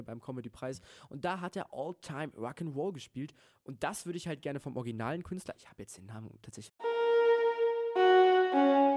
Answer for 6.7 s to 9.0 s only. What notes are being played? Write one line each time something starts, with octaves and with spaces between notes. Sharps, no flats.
A#4
F#4
C#4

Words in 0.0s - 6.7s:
beim Comedy-Preis. Und da hat er All-Time Rock'n'Roll gespielt. Und das würde ich halt gerne vom originalen Künstler, ich habe jetzt den Namen tatsächlich